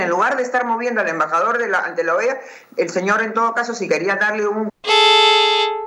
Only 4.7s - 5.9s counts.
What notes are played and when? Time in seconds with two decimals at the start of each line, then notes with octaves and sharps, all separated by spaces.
4.85 G#4 A4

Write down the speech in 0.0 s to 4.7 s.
en lugar de estar moviendo al embajador de la, ante la OEA, el señor en todo caso, si quería darle un